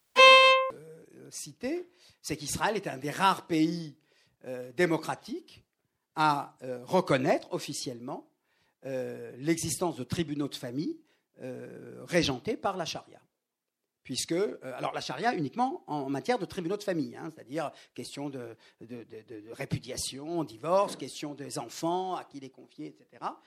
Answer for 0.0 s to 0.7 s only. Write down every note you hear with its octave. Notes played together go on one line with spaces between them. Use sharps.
C5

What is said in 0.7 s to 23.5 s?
citer, c'est qu'Israël est un des rares pays démocratiques à reconnaître officiellement euh, l'existence de tribunaux de famille euh, régentés par la charia puisque, euh, alors la charia uniquement en matière de tribunaux de famille, hein, c'est-à-dire question de, répudiation, divorce, question des enfants, à qui les confier, etc.